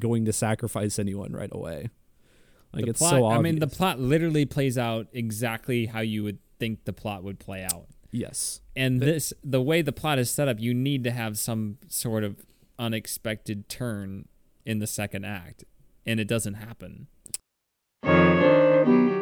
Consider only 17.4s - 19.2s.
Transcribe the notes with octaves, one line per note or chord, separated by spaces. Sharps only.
F2 D#3 C#5
D#3 D4 C5
F#3 B3 G4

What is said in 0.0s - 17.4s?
going to sacrifice anyone right away. Like the it's plot, so obvious. I mean, the plot literally plays out exactly how you would think the plot would play out. yes, And this, the way the plot is set up, you need to have some sort of unexpected turn in the second act, and it doesn't happen.